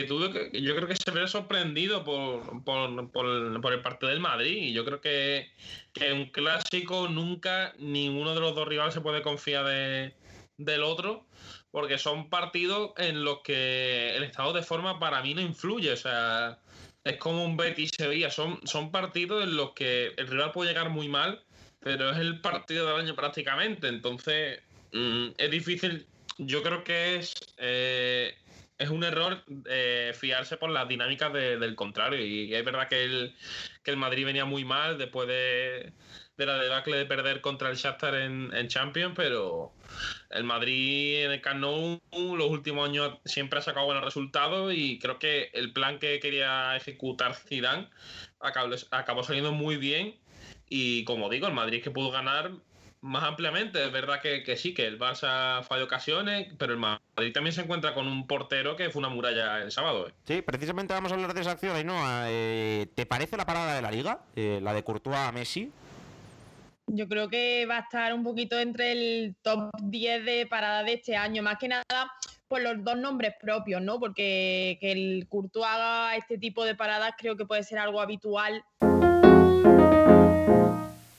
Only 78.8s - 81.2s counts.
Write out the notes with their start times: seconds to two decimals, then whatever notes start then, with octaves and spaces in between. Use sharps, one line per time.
78.82 F2 F3 G#3 F4
79.02 F4
79.23 F2 F3 G#3 F#4
79.64 F2 F3 G#3 F4
79.78 D#4
79.92 D#4
80.06 F2 F3 G#3
80.47 A#2 F3 G#3